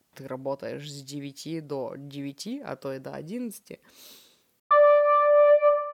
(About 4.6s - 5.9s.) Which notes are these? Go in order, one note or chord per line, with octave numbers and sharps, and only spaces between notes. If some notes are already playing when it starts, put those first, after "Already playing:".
D5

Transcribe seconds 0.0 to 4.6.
ты работаешь с 9 до 9, а то и до 11.